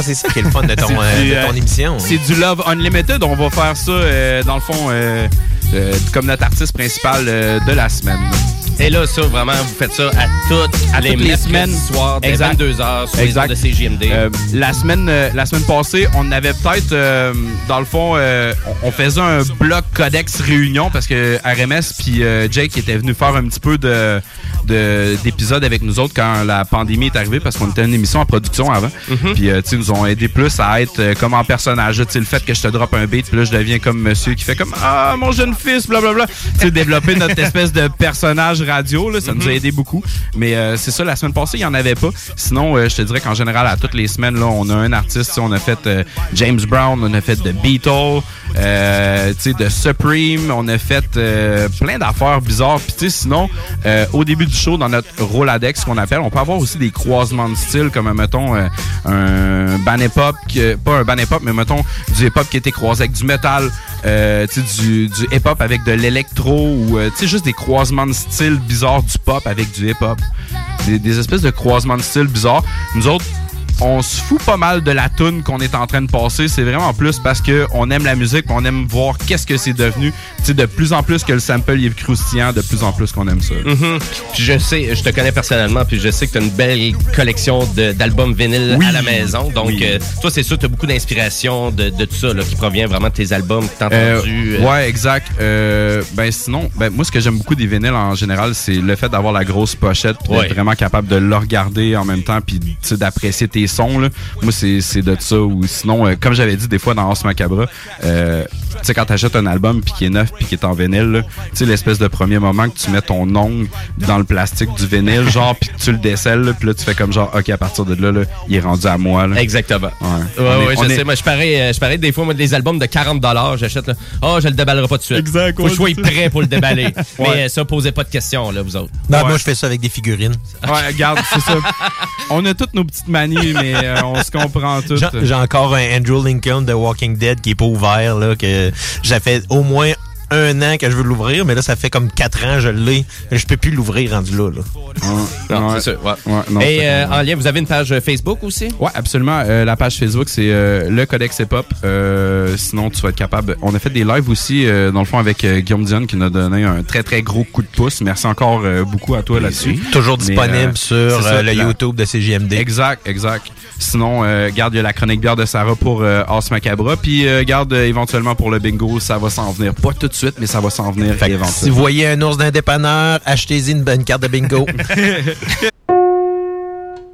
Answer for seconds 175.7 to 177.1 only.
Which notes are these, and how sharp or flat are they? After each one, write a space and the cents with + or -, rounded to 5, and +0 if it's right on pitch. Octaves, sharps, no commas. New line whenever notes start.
F#4 -45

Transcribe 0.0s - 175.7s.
C'est ça qui est le fun de ton, euh, du, de ton euh, émission. C'est du Love Unlimited. On va faire ça, euh, dans le fond, euh, euh, comme notre artiste principal euh, de la semaine. Et là, ça, vraiment, vous faites ça à toutes, À les, toutes les semaines. soirs, dès Exact. 22h, sur les Exact. ondes de CJMD. Euh, la semaine euh, la semaine passée, on avait peut-être euh, dans le fond on, faisait un bloc codex réunion parce que RMS puis Jake étaient venus faire un petit peu de de- d'épisodes avec nous autres quand la pandémie est arrivée parce qu'on était une émission en production avant. Puis euh, tu sais nous ont aidé plus à être comme en personnage, tu sais le fait que je te drop un beat puis là je deviens comme monsieur qui fait comme ah mon jeune fils blablabla. Tu sais développer notre espèce de personnage radio là, ça nous a aidé beaucoup. Mais euh, c'est ça la semaine passée, il y en avait pas. Sinon euh, je te dirais qu'en général à toutes les semaines là, on a un artiste, on a fait euh, James Brown, on a fait The Beatles, de Supreme, on a fait plein d'affaires bizarres. Puis sinon au début du show dans notre Roladex qu'on appelle, on peut avoir aussi des croisements de style comme mettons un ban hip-hop que- pas un ban hip-hop mais mettons du hip-hop qui était croisé avec du métal, du, du hip-hop avec de l'électro ou juste des croisements de style bizarres du pop avec du hip-hop. Des, des espèces de croisements de style bizarres. Nous autres on se fout pas mal de la tune qu'on est en train de passer. C'est vraiment plus parce que on aime la musique, on aime voir qu'est-ce que c'est devenu. Tu sais, de plus en plus que le sample est croustillant, de plus en plus qu'on aime ça. Mhm. Puis je sais, je te connais personnellement, puis je sais que tu as une belle collection d'albums vinyles Oui. à la maison. Donc, Oui. euh, toi, c'est sûr, tu as beaucoup d'inspiration de, de tout ça, là, qui provient vraiment de tes albums que tu as Euh, entendus. euh. ouais, exact. Euh, ben sinon, ben moi ce que j'aime beaucoup des vinyles en général, c'est le fait d'avoir la grosse pochette, puis Ouais. d'être vraiment capable de le regarder en même temps, puis tu sais, d'apprécier tes sons. Là. Moi c'est c'est de ça. Ou sinon, euh, comme j'avais dit des fois dans Os Macabra, euh, tu sais quand t'achètes un album puis qui est neuf puis qui est en vinyle, tu sais l'espèce de premier moment que tu mets ton ongle dans le plastique du vinyle, genre puis que tu le décèles, puis là tu fais comme genre, ok à partir de là, là il est rendu à moi. Là. Exactement. Ouais. Ouais, est- ouais, je est- sais. Moi, je parais, euh, je parais des fois, moi, des albums de 40 j'achète, là. Oh, je le déballerai pas tout de suite. Exact, Faut que je sois prêt pour le déballer. Ouais. Mais ça, posez pas de questions, là, vous autres. Non, moi, je fais ça avec des figurines. Ouais, regarde, c'est ça. On a toutes nos petites manies, mais euh, on se comprend toutes. J'ai j'ai encore un Andrew Lincoln de Walking Dead qui est pas ouvert, là, que ça fait au moins un an que je veux l'ouvrir, mais là, ça fait comme quatre ans que je l'ai. Je peux plus l'ouvrir rendu là, là. Non, Ouais. c'est sûr. Ouais. Ouais, non, Et euh, en lien, vous avez une page Facebook aussi? Ouais, absolument. Euh, la page Facebook, c'est euh, le Codex Hip Hop. Euh, sinon, tu vas être capable. On a fait des lives aussi, euh, dans le fond, avec euh, Guillaume Dion qui nous a donné un très très gros coup de pouce. Merci encore euh, beaucoup à toi là-dessus. Toujours Mais, disponible euh, sur ça, euh, le la- YouTube de CGMD. Exact, exact. Sinon, euh, garde il y a la chronique bière de Sarah pour euh, As Macabra. Puis euh, garde euh, éventuellement pour le bingo, ça va s'en venir. Pas tout de suite, mais ça va s'en venir Fait éventuellement. si vous voyez un ours d'un dépanneur, achetez-y une bonne carte de bingo.